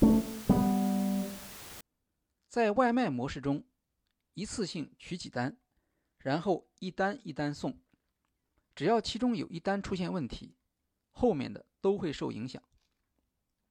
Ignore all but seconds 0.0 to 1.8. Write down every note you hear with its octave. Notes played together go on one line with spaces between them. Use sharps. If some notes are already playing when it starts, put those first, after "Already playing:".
A3 C#4
G3 B3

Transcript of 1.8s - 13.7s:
在外卖模式中，一次性取几单，然后一单一单送，只要其中有一单出现问题，后面的都会受影响。